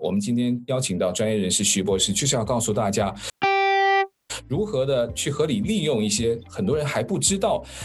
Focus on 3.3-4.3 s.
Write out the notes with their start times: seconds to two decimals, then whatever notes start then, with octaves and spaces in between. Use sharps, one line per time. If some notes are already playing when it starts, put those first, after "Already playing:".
3.43 G4